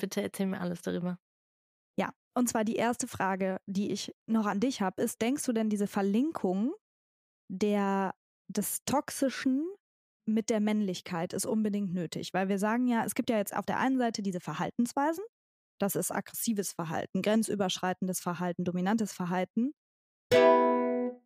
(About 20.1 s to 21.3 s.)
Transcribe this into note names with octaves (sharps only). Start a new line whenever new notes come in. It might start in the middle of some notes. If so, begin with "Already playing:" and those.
B3 E4 G4